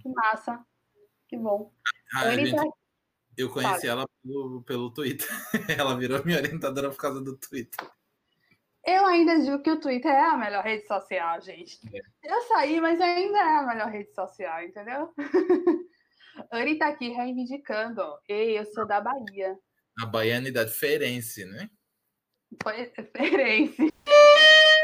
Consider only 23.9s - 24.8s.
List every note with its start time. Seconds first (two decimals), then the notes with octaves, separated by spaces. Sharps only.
24.09 D5
24.38 D#5